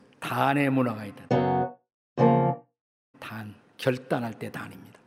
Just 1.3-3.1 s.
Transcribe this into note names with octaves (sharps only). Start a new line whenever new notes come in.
F#2 C#3 F#3 B3
E2 C#3 F3 A#3